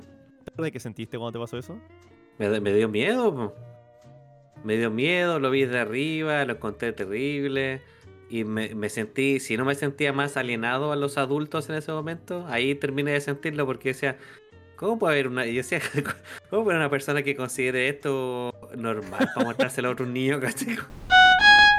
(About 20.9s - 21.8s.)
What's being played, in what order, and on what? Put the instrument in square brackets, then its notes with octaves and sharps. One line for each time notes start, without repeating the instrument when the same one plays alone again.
[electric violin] F#5
G#5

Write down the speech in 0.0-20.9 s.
¿Te acuerdas que sentiste cuando te pasó eso? Me, me dio miedo, po. Me dio miedo, lo vi de arriba, lo encontré terrible y me, sentí, si no me sentía más alienado a los adultos en ese momento, ahí terminé de sentirlo porque decía, ¿cómo puede haber una, yo decía, ¿cómo puede una persona que considere esto normal para mostrárselo a otro niño,